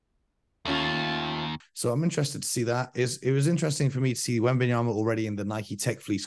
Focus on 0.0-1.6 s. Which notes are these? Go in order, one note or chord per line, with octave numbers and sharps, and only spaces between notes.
D#2 A3 C#4 F4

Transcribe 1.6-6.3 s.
So I'm interested to see that. Is it was interesting for me to see Wembanyama already in the Nike Tech Fleece